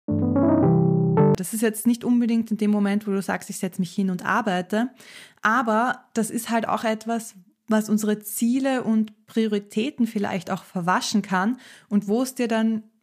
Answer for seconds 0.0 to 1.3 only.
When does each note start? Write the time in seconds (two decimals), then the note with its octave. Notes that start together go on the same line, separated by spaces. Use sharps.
0.08 G2 E3 A3 D4
0.22 B3
0.36 C#4
0.43 E4
0.49 D#4
0.62 C3 E3 G3 G4
1.17 D3 G3 A4